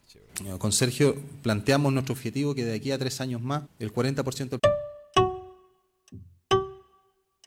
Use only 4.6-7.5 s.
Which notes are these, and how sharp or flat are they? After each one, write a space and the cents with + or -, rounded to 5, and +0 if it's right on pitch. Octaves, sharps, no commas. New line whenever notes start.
D5 +5
F#4 +5
G4 -35